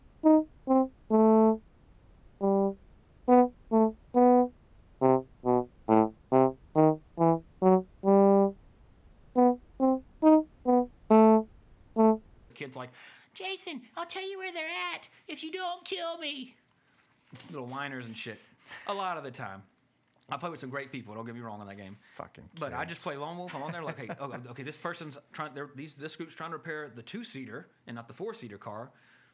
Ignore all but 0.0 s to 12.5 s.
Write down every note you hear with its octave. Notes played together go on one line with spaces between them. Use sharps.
D#4
C4
A3
G3
B3
A3
B3
C3
B2
A2
C3
D#3
E3
F#3
G3
B3
C4
D#4
B3
A3
A3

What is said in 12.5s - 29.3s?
kids like, Jason, I'll tell you where they're at if you don't kill me. Little whiners and shit. A lot of the time, I play with some great people. Don't get me wrong on that game. fucking. But I just play lone wolf. I'm on there like, hey, oh, okay, this person's trying. These this group's trying to repair the two seater and not the four seater car.